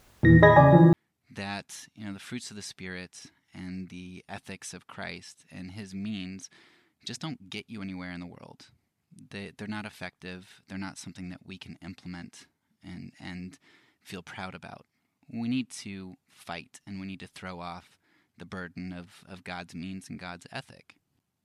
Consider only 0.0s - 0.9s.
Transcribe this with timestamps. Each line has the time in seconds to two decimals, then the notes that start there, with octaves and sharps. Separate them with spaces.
0.23 E2 A#2 D#3 E3 A#6
0.42 G#4 D#5 B5 G#6 A#6
0.56 C#3 D5 G#5
0.72 E3 F3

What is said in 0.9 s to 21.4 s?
that you know the fruits of the Spirit and the ethics of Christ and His means just don't get you anywhere in the world. They, they're not effective. They're not something that we can implement and and feel proud about we need to fight and we need to throw off the burden of, of God's means and God's ethic.